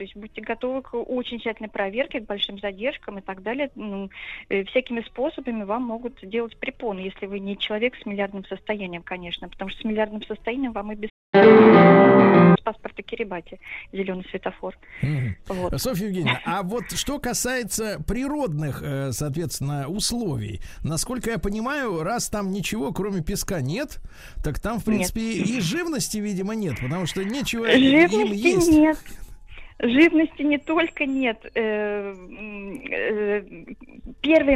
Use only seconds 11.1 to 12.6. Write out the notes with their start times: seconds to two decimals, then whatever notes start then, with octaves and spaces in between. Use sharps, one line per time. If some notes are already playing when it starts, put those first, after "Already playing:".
11.34 G3
11.42 C2 A3
11.57 A#2
11.72 F3 G3
11.88 C2
12.04 C2
12.19 A#2
12.34 F3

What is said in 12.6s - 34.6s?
паспорта Кирибати зеленый светофор. Мгм. Вот. Софья Евгеньевна, а вот что касается природных, э, соответственно, условий, насколько я понимаю, раз там ничего кроме песка нет, так там, в принципе, и живности, видимо, нет, потому что нечего им Живности есть. нет. Живности не только нет. Э, э, Первые